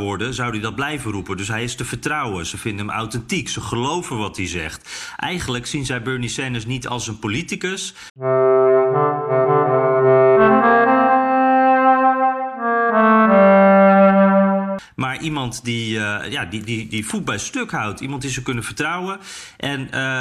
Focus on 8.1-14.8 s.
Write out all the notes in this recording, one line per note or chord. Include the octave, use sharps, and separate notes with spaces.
C3
D3
C3
D3
C3
C3
A3
C4
A#3
C4
C4
A#3
A3
G3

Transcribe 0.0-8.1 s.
worden, zou hij dat blijven roepen. Dus hij is te vertrouwen. Ze vinden hem authentiek. Ze geloven wat hij zegt. Eigenlijk zien zij Bernie Sanders niet als een politicus,